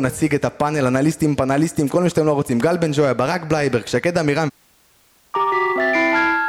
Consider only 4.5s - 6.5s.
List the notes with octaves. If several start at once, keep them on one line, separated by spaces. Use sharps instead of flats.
G4 A#5 D6
F#4 B6
C4 E5 A6
E4 C7 D7
A5 F6 G#6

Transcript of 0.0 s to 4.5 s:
נציג את הפאנל, אנליסטים, פאנליסטים, כל מי שאתם לא רוצים. גל בן ג'ויה, ברק בלייברג, שקד עמירם